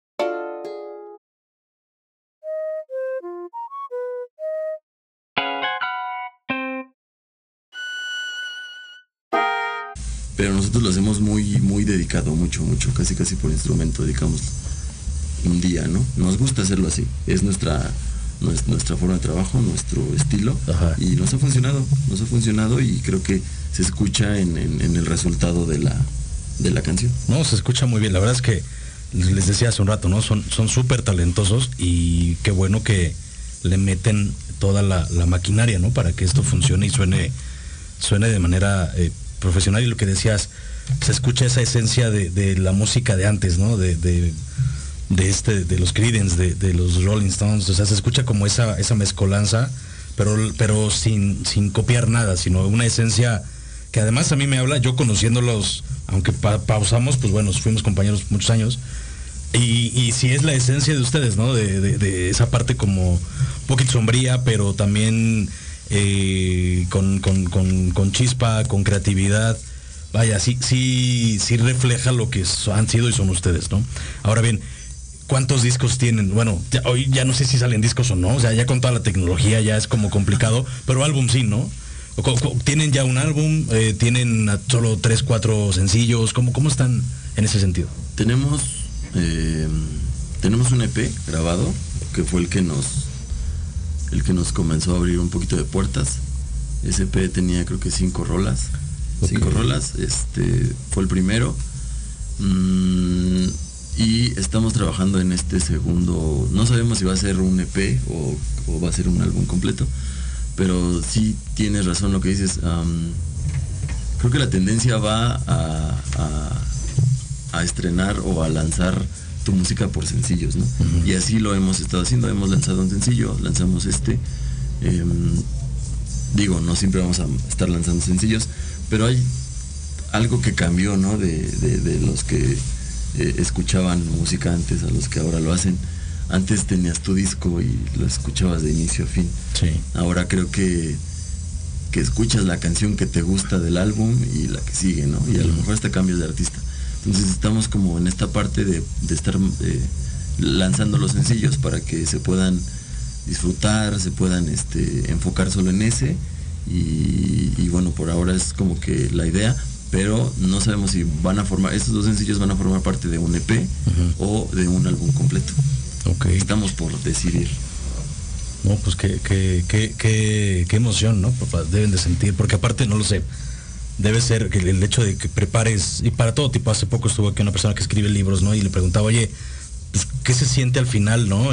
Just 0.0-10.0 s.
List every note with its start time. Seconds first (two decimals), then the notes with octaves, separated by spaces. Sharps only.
0.19 D4 F4 F#4 A4 D5 D#5 F#5
0.65 G#4
2.44 D#5
2.90 C5
3.22 F4
3.53 A#5
3.70 C#6
3.91 B4
4.39 D#5
5.38 C#4 G#4 B4 F5 F#5
5.62 C5 F#5 G#5
5.81 F#5 B5 F6 F#6
6.50 C4 C5
7.75 F#6
9.33 G#4 A#4 F5 G5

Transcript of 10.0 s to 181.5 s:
Pero nosotros lo hacemos muy, muy dedicado, mucho, mucho, casi casi por instrumento, dedicamos un día, ¿no? Nos gusta hacerlo así. Es nuestra, nues- nuestra forma de trabajo, nuestro estilo. Ajá. Y nos ha funcionado, nos ha funcionado y creo que se escucha en, en- en el resultado de la, de la canción. No, se escucha muy bien. La verdad es que les decía hace un rato, ¿no? Son son súper talentosos y qué bueno que le meten toda la, la maquinaria, ¿no? Para que esto funcione y suene, suene de manera eh, profesional. Y lo que decías, se escucha esa esencia de, la música de antes, ¿no? De, de, este, de los Creedence, de, los Rolling Stones. O sea, se escucha como esa, esa mezcolanza, pero, pero sin, sin copiar nada, sino una esencia que además a mí me habla, yo conociéndolos, aunque pa- pausamos, pues bueno, fuimos compañeros muchos años. Y, sí es la esencia de ustedes, ¿no? De esa parte como un poquito sombría, pero también eh, con, con- con- chispa, con creatividad. Vaya, sí, sí, sí refleja lo que han sido y son ustedes, ¿no? Ahora bien, ¿cuántos discos tienen? Bueno, ya- hoy ya no sé si salen discos o no, o sea, ya con toda la tecnología ya es como complicado, pero álbum sí, ¿no? ¿Tienen ya un álbum? Eh, ¿Tienen solo tres, cuatro sencillos? ¿Cómo, ¿Cómo están en ese sentido? Tenemos eh, tenemos un EP grabado que fue el que nos el que nos comenzó a abrir un poquito de puertas. Ese EP tenía creo que cinco rolas. Cinco rolas. Este fue el primero. Mm, y estamos trabajando en este segundo. No sabemos si va a ser un EP o, o va a ser un álbum completo. Pero sí tienes razón lo que dices. creo que la tendencia va a, a- a estrenar o a lanzar tu música por sencillos, ¿no? Y así lo hemos estado haciendo, hemos lanzado un sencillo, lanzamos este. em, digo, no siempre vamos a estar lanzando sencillos, pero hay algo que cambió, ¿no? De, de- de los que eh, escuchaban música antes a los que ahora lo hacen. Antes tenías tu disco y lo escuchabas de inicio a fin. Sí. Ahora creo que, que escuchas la canción que te gusta del álbum y la que sigue, ¿no? Y a lo mejor hasta cambias de artista. Entonces estamos como en esta parte de, de estar eh, lanzando los sencillos para que se puedan disfrutar, se puedan este, enfocar solo en ese. Y, y bueno, por ahora es como que la idea, pero no sabemos si van a formar, estos dos sencillos van a formar parte de un EP o de un álbum completo. Ok. Estamos por decidir. No, pues qué, qué, qué, qué, qué emoción, ¿no? Papá, deben de sentir, porque aparte no lo sé. Debe ser que el hecho de que prepares, y para todo tipo, hace poco estuvo aquí una persona que escribe libros, ¿no? Y le preguntaba, oye, pues, ¿qué se siente al final, no?